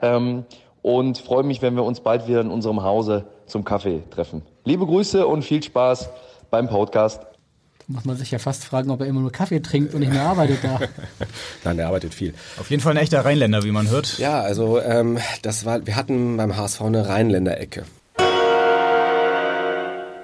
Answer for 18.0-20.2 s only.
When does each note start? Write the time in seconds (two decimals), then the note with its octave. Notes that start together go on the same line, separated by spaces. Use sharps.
18.19 F#2 D#3 F3 F#4 A#4 F#5